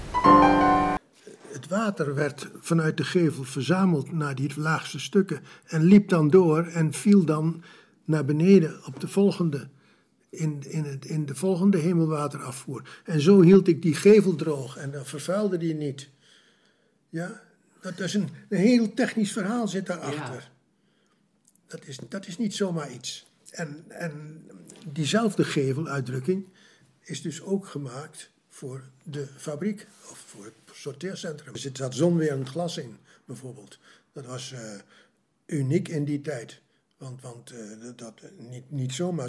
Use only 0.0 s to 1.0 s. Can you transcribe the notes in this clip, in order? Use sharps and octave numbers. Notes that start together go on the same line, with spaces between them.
B5
G2 D3 F3 C6
G5
F#5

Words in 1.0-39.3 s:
Het water werd vanuit de gevel verzameld naar die laagste stukken. En liep dan door en viel dan naar beneden op de volgende in, in, het, in de volgende hemelwaterafvoer. En zo hield ik die gevel droog en dan vervuilde die niet. Ja, dat is een, een heel technisch verhaal zit daarachter. Ja. Dat, is, dat is niet zomaar iets. En, en diezelfde geveluitdrukking is dus ook gemaakt voor de fabriek of voor het sorteercentrum. Er zit zonwerend glas in, bijvoorbeeld. Dat was uh, uniek in die tijd. Want, want uh, dat, niet, niet zomaar